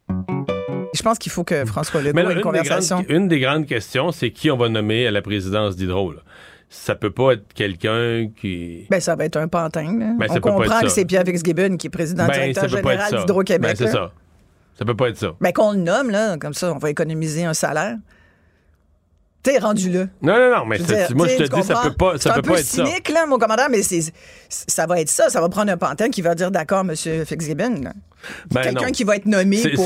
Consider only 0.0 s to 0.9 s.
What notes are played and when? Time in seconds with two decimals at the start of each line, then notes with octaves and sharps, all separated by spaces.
0.10 F#2
0.28 C#3 F#3
0.48 F#2 B4 D5
0.68 C#3 F#3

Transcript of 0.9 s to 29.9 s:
Je pense qu'il faut que François Legault Mais ait là, une une, des conversation. grandes, une des grandes questions, c'est qui on va nommer à la présidence d'Hydro. Ça peut pas être quelqu'un qui. Ben, ça va être un pantin. là. Ben, ça On peut pas comprend que c'est Pierre Fitzgibbon qui est président Ben, directeur général d'Hydro-Québec. Ben, c'est ça. Ça peut pas être ça. Ben, qu'on le nomme, là, comme ça, on va économiser un salaire. T'es rendu là. Non, non, non, mais c'est- dire, moi, je te dis, ça peut pas, C'est ça un peut peu pas être ça. cynique, là, mon commandant, mais c'est, ça va être ça. Ça va prendre un pantin qui va dire d'accord, M. Fitzgibbon. Ben Quelqu'un qui va être nommé C'est pour...